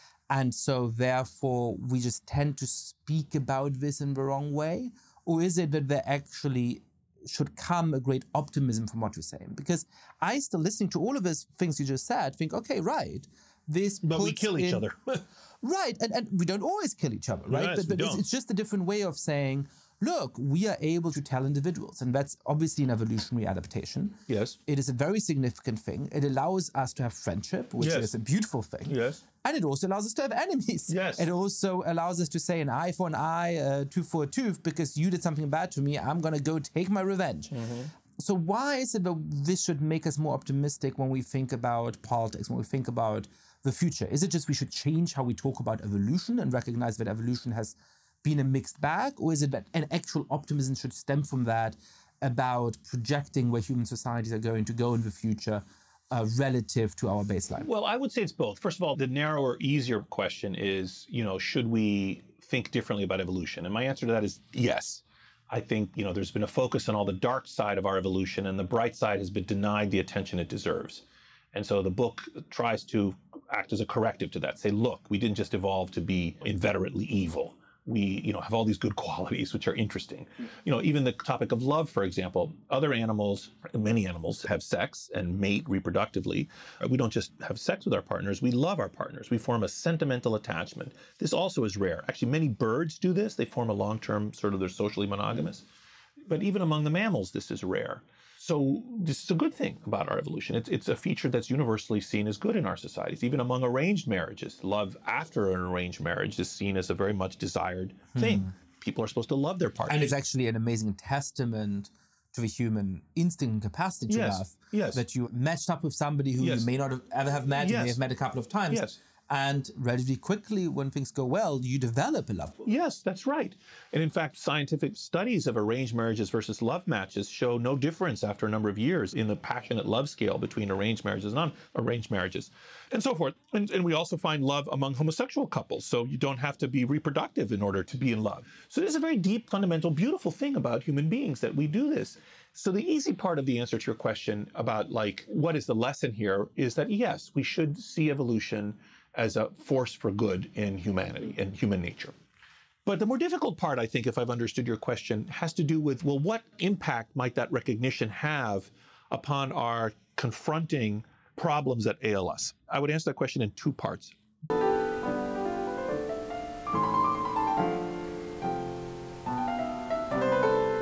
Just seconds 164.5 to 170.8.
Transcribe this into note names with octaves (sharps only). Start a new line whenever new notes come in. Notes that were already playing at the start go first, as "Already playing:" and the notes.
Already playing: D3 F3 B3 A4 B4
G4
D3 G3 B3
G4
F4
G4
B4
C5
D3 A3 D5
E5
F5
D6
A2 E3 A3 C6
B5
C6
D6
C6
B5
A5
G5
D3 F3 A3 F5
C3 F3 A3 G5
B2 B3 A5
G5
F5
E5
E5
C3 G3 B3 D5
C5
B4
A4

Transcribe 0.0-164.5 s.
And so, therefore, we just tend to speak about this in the wrong way? Or is it that there actually should come a great optimism from what you're saying? Because I still listening to all of those things you just said, think, okay, right. This but we kill each in, other. Right, and, and we don't always kill each other, right? Yes, but, but it's, it's, just a different way of saying look, we are able to tell individuals, and that's obviously an evolutionary adaptation. Yes. It is a very significant thing. It allows us to have friendship, which Yes. is a beautiful thing. Yes. And it also allows us to have enemies. Yes. It also allows us to say an eye for an eye, a tooth for a tooth, because you did something bad to me. I'm going to go take my revenge. Mm-hmm. So, why is it that this should make us more optimistic when we think about politics, when we think about the future? Is it just we should change how we talk about evolution and recognize that evolution has been a mixed bag? Or is it that an actual optimism should stem from that about projecting where human societies are going to go in the future uh, relative to our baseline? Well, I would say it's both. First of all, the narrower, easier question is, you know, should we think differently about evolution? And my answer to that is yes. I think, you know, there's been a focus on all the dark side of our evolution, and the bright side has been denied the attention it deserves. And so the book tries to act as a corrective to that. Say, look, we didn't just evolve to be inveterately evil. We, you know, have all these good qualities which are interesting. You know, even the topic of love, for example, other animals, many animals have sex and mate reproductively. We don't just have sex with our partners, we love our partners. We form a sentimental attachment. This also is rare. Actually, many birds do this. They form a long-term sort of they're socially monogamous. But even among the mammals, this is rare. So this is a good thing about our evolution. It's, it's a feature that's universally seen as good in our societies. Even among arranged marriages, love after an arranged marriage is seen as a very much desired thing. Hmm. People are supposed to love their partner. And it's actually an amazing testament to the human instinct and capacity to Yes, love. yes. That you matched up with somebody who Yes. you may not have ever have met, you may have met a couple of times. Yes. And relatively quickly, when things go well, you develop a love. Yes, that's right. And in fact, scientific studies of arranged marriages versus love matches show no difference after a number of years in the passionate love scale between arranged marriages and non-arranged marriages, and so forth. And, and we also find love among homosexual couples. So you don't have to be reproductive in order to be in love. So there's a very deep, fundamental, beautiful thing about human beings that we do this. So the easy part of the answer to your question about like what is the lesson here is that yes, we should see evolution as a force for good in humanity and human nature. But the more difficult part, I think, if I've understood your question, has to do with well, what impact might that recognition have upon our confronting problems that ail us? I would answer that question in two parts.